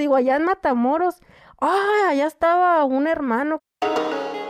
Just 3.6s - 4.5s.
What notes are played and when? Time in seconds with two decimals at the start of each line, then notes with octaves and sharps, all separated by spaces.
3.82 C#3 D#4 E4 G#4 A4 F#5
3.96 D#3 G3 A#4
4.12 C#4 A4
4.34 G#4